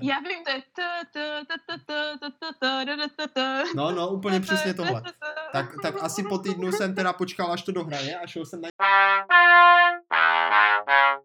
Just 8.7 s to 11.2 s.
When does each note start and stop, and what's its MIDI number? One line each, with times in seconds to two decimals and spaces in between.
8.80 9.16 55
9.30 9.91 65
10.11 10.45 40
10.50 10.75 44
10.88 11.09 49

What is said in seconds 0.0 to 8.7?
Já vím, to je No, no, úplně přesně tohle. Tak, tak asi po týdnu jsem teda počkal, až to dohraje a šel jsem na